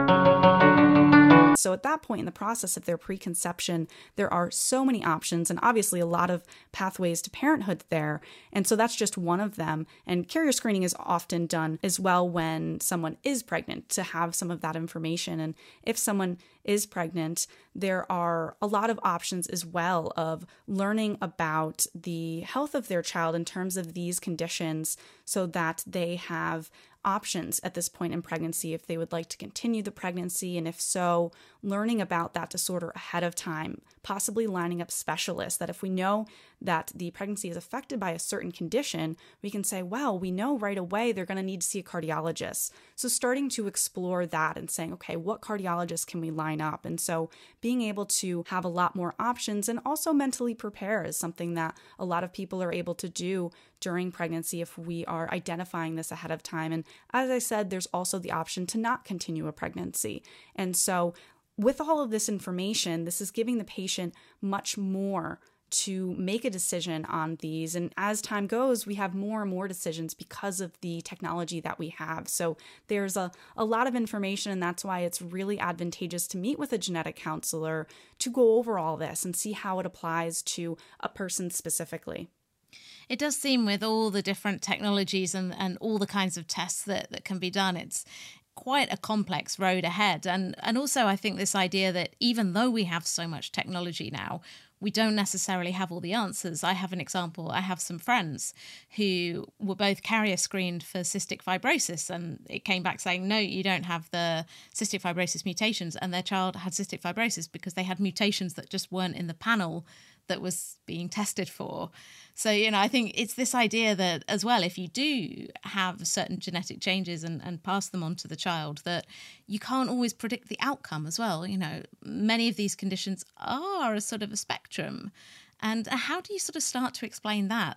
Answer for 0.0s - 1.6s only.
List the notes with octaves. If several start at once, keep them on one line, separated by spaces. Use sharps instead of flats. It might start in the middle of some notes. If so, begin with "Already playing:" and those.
Already playing: C#3 C#4
F#3
F#3
F#3
D3 F#4
D3
D3
D4
E3 F#4